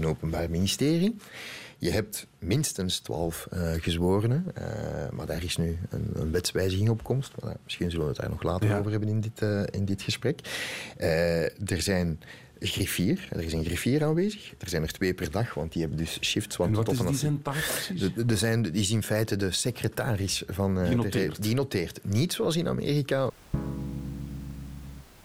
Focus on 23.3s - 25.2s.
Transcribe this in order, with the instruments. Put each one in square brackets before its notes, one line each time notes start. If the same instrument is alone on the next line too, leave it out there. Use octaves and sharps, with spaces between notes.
[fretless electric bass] C2 C#3 E3 G#3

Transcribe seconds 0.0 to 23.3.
een openbaar ministerie. Je hebt minstens twaalf uh, gezworenen, uh, maar daar is nu een, een wetswijziging op komst. Maar misschien zullen we het daar nog later ja. over hebben in dit, uh, in dit gesprek. er zijn griffier. Er is een griffier aanwezig. Er zijn er twee per dag, want die hebben dus shifts. Want en wat is die zijn taak zijn, is in feite de secretaris van... Uh, die, noteert. De, die noteert. Niet zoals in Amerika,